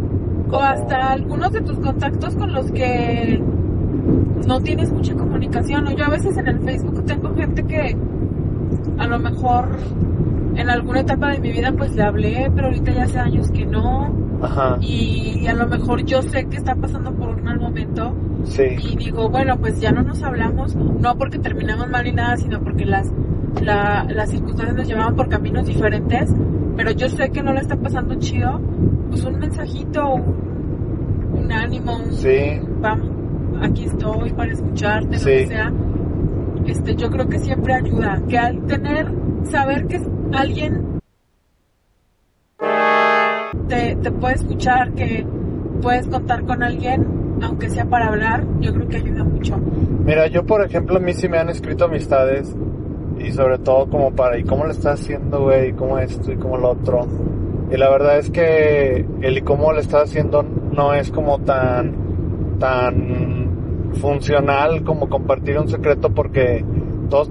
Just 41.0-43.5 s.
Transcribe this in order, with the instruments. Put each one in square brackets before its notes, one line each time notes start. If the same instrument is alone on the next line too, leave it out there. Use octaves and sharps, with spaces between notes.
[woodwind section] D#3 G3 A3 [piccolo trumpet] G#4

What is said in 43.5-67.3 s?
te, te puede escuchar, que puedes contar con alguien, aunque sea para hablar, yo creo que ayuda mucho. Mira, yo por ejemplo, a mí sí me han escrito amistades y sobre todo como para, ¿y cómo le estás haciendo, güey? ¿Y cómo esto y cómo lo otro? Y la verdad es que el y cómo le estás haciendo no es como tan, tan funcional como compartir un secreto porque todos